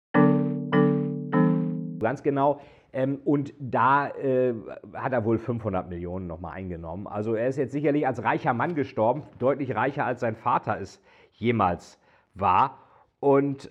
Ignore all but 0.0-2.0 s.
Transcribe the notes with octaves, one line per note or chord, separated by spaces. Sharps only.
D3 F#3 B3 D4 A4
D3 F#3 B3 D4 A4
E3 G3 B3 D4 A4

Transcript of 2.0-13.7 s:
ganz genau. Ähm, und da äh, hat er wohl 500 Millionen nochmal eingenommen. Also er ist jetzt sicherlich als reicher Mann gestorben, deutlich reicher als sein Vater es jemals war. Und